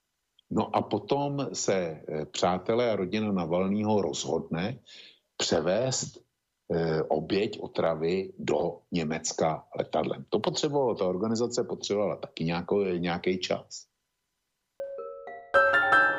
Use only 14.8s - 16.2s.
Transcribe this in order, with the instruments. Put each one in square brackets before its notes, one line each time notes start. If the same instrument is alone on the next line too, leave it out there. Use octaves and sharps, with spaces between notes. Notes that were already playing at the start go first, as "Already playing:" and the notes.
Already playing: [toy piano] C#5
A#4
F5
[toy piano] C#5 [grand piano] E6 G6
[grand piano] F6 A6
[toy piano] G5
[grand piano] E6 G6